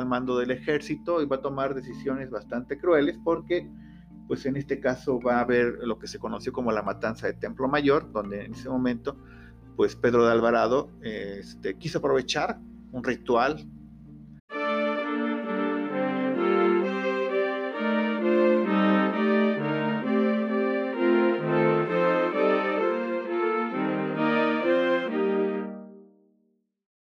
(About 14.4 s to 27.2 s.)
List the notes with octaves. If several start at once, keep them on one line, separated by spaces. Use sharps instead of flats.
A3 D4 A4 D5
A#3 D4 A4
G3 A#3 D4 A4
D3 G3 C4
G3 A#3 F4 A4
C4 G4 C5
C4 G4 D5
A3 D#4 A#4 D5
A3 D4 F4 C5
G3 C4 D#4 A4
A3 D#4 G4 D5
D3 A3 D#4 A#4
A3 C4 G4 D5
C4 G4 D5
A3 C4 F4 A#4
D#3 A3 C4 F4 A4
F3 C4 D#4 A4 C5
G3 C4 D#4 A4 D5
A#3 F4 C5
A#3 F4 A4
D#3 G3 C4
A#3 D#4 A#4 D5
F3 C4 F4 C5
G3 A#3 D#4 G4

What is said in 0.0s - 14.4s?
al mando del ejército y va a tomar decisiones bastante crueles porque, pues en este caso va a haber lo que se conoció como la matanza de Templo Mayor, donde en ese momento, pues Pedro de Alvarado este, quiso aprovechar un ritual,